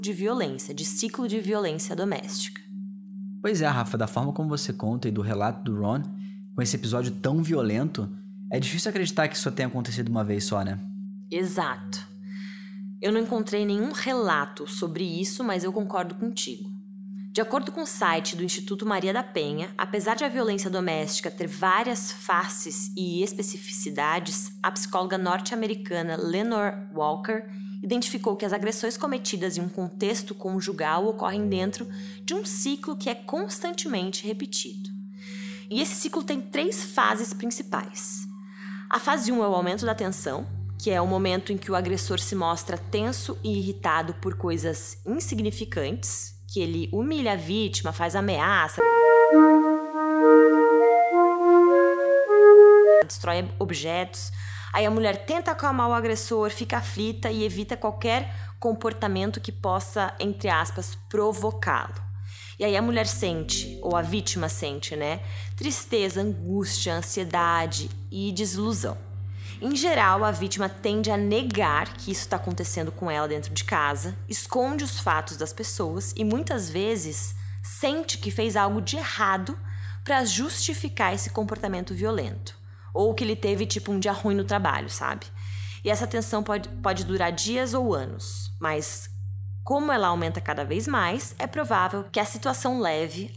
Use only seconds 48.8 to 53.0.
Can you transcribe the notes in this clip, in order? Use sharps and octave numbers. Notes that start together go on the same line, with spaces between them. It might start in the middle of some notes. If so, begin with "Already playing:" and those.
Already playing: A#4
D#5
D#4
D#4
D#4
A#4
A#4
F5
F4
F4
C#5
C#5
G#4
G#4
D#5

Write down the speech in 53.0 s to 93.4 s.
destrói objetos. Aí a mulher tenta acalmar o agressor, fica aflita e evita qualquer comportamento que possa, entre aspas, provocá-lo. E aí a mulher sente, ou a vítima sente, né? Tristeza, angústia, ansiedade e desilusão. Em geral, a vítima tende a negar que isso está acontecendo com ela dentro de casa, esconde os fatos das pessoas e muitas vezes sente que fez algo de errado para justificar esse comportamento violento. Ou que ele teve tipo um dia ruim no trabalho, sabe? E essa tensão pode, pode durar dias ou anos, mas como ela aumenta cada vez mais, é provável que a situação leve